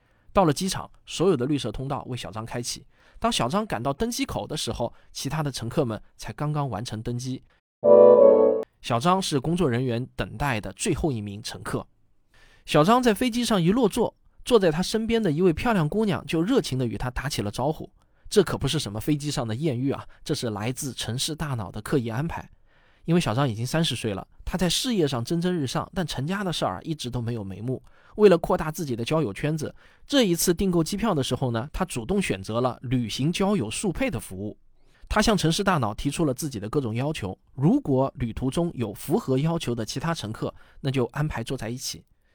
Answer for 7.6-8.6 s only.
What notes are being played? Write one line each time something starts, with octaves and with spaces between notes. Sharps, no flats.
E2 B2 A3 B4 D5
G#2 G#3 B3 A4 C#5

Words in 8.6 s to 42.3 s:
小张是工作人员等待的最后一名乘客。小张在飞机上一落座，坐在他身边的一位漂亮姑娘就热情地与他打起了招呼。这可不是什么飞机上的艳遇啊，这是来自城市大脑的刻意安排。因为小张已经三十岁了，他在事业上蒸蒸日上，但成家的事儿一直都没有眉目。为了扩大自己的交友圈子，这一次订购机票的时候呢，他主动选择了旅行交友速配的服务。他向城市大脑提出了自己的各种要求，如果旅途中有符合要求的其他乘客，那就安排坐在一起。